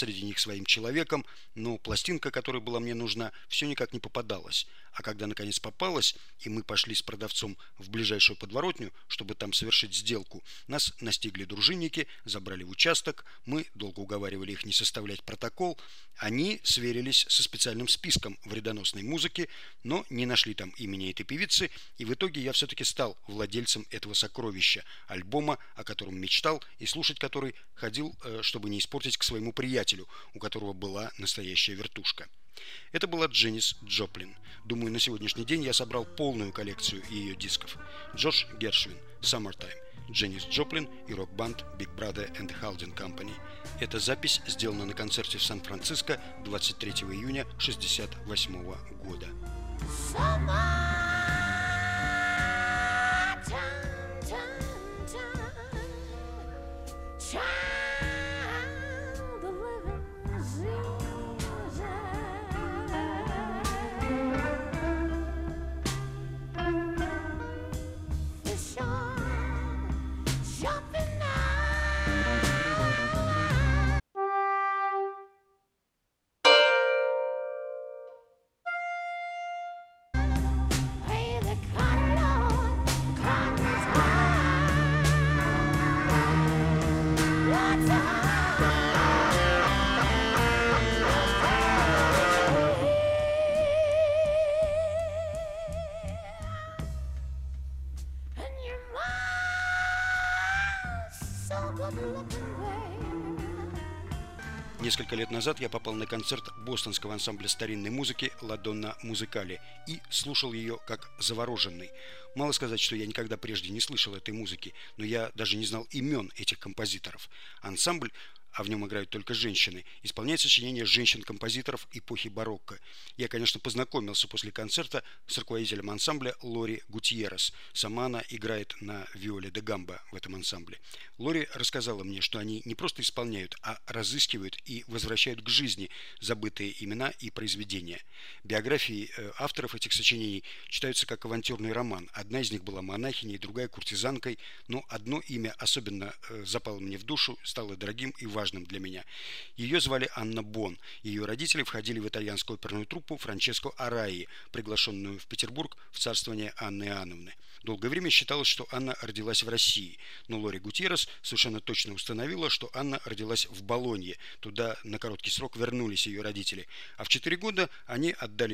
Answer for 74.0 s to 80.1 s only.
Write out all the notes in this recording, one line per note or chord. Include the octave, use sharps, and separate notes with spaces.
G4
A#4 C5 D5 F5
F5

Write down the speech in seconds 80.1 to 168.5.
Несколько лет назад я попал на концерт бостонского ансамбля старинной музыки «Ладонна Музыкали» и слушал ее как завороженный. Мало сказать, что я никогда прежде не слышал этой музыки, но я даже не знал имен этих композиторов. Ансамбль а в нем играют только женщины, исполняет сочинения женщин-композиторов эпохи барокко. Я, конечно, познакомился после концерта с руководителем ансамбля Лори Гутьеррес. Сама она играет на виоле де гамбо в этом ансамбле. Лори рассказала мне, что они не просто исполняют, а разыскивают и возвращают к жизни забытые имена и произведения. Биографии э, авторов этих сочинений читаются как авантюрный роман. Одна из них была монахиней, другая куртизанкой, но одно имя особенно э, запало мне в душу, стало дорогим и важным важным для меня. Ее звали Анна Бон. Ее родители входили в итальянскую оперную труппу Франческо Араи, приглашенную в Петербург в царствование Анны Иоанновны. Долгое время считалось, что Анна родилась в России, но Лори Гутьеррес совершенно точно установила, что Анна родилась в Болонье. Туда на короткий срок вернулись ее родители. А в четыре года они отдали